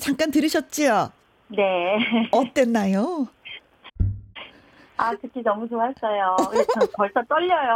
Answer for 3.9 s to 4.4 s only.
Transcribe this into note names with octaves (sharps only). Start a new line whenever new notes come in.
G2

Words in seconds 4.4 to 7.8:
아, 듣기 너무 좋았어요. 저 벌써 떨려요.